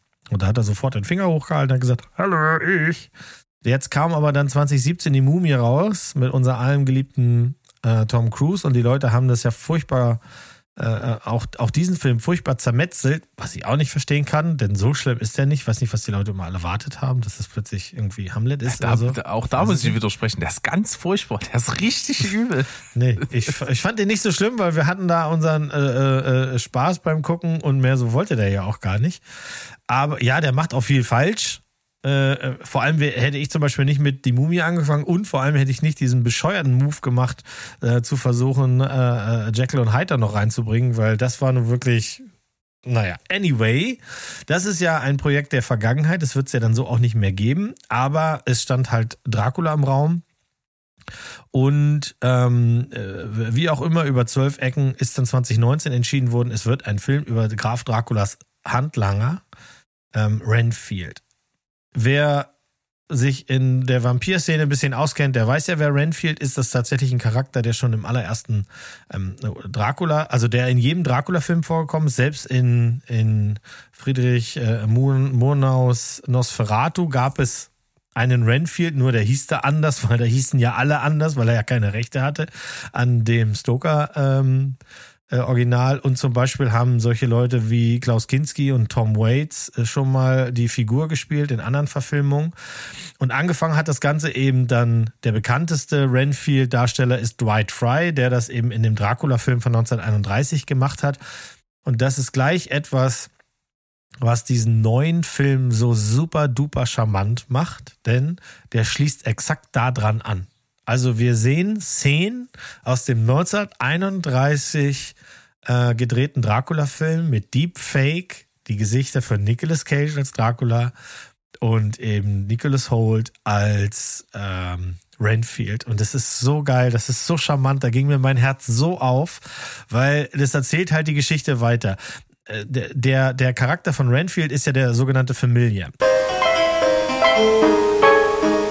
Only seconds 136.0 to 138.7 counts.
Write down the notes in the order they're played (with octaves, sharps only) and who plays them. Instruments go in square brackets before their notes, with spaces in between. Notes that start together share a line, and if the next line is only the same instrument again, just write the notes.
[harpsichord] D#4 [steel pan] C5
[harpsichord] F#4
[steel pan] E5 C6
[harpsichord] E4
[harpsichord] D#4 [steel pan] C5
[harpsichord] C4
[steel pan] E5 C6
[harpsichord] A3
[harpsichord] G#3 [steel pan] D#4
[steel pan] A4 C#5 G#5 C#6
[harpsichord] G#3 [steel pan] D#4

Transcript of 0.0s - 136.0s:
Und da hat er sofort den Finger hochgehalten und gesagt, hallo, ich. Jetzt kam aber dann 2017 die Mumie raus mit unser allem geliebten äh, Tom Cruise und die Leute haben das ja furchtbar äh, auch, auch diesen Film furchtbar zermetzelt, was ich auch nicht verstehen kann, denn so schlimm ist der nicht. Ich weiß nicht, was die Leute mal erwartet haben, dass es plötzlich irgendwie Hamlet ist. Ja, da, so. Auch da muss ich widersprechen. Der ist ganz furchtbar. Der ist richtig übel. Nee, ich, ich fand den nicht so schlimm, weil wir hatten da unseren äh, äh, äh, Spaß beim Gucken und mehr so wollte der ja auch gar nicht. Aber ja, der macht auch viel falsch. Äh, äh, vor allem hätte ich zum Beispiel nicht mit die Mumie angefangen und vor allem hätte ich nicht diesen bescheuerten Move gemacht, äh, zu versuchen, äh, äh Jekyll und Hyde noch reinzubringen, weil das war nur wirklich naja, anyway, das ist ja ein Projekt der Vergangenheit. Das wird es ja dann so auch nicht mehr geben. Aber es stand halt Dracula im Raum. Und ähm, wie auch immer, über zwölf Ecken ist dann 2019 entschieden worden, es wird ein Film über Graf Draculas Handlanger, ähm, Renfield. Wer sich in der Vampir-Szene ein bisschen auskennt, der weiß ja, wer Renfield ist. Das ist tatsächlich ein Charakter, der schon im allerersten ähm, Dracula, also der in jedem Dracula-Film vorgekommen ist, selbst in, in Friedrich äh, Murnaus Nosferatu gab es einen Renfield, nur der hieß da anders, weil da hießen ja alle anders, weil er ja keine Rechte hatte an dem Stoker. Ähm, äh, Original und zum Beispiel haben solche Leute wie Klaus Kinski und Tom Waits äh, schon mal die Figur gespielt in anderen Verfilmungen. Und angefangen hat das Ganze eben dann, der bekannteste Renfield-Darsteller ist Dwight Fry, der das eben in dem Dracula-Film von 1931 gemacht hat. Und das ist gleich etwas, was diesen neuen Film so super duper charmant macht, denn der schließt exakt da dran an. Also wir sehen Szenen aus dem 1931 äh, gedrehten Dracula-Film mit Deepfake, die Gesichter von Nicolas Cage als Dracula und eben Nicholas Holt als ähm, Renfield. Und das ist so geil, das ist so charmant, da ging mir mein Herz so auf, weil das erzählt halt die Geschichte weiter. Äh, der, der Charakter von Renfield ist ja der sogenannte Familiar.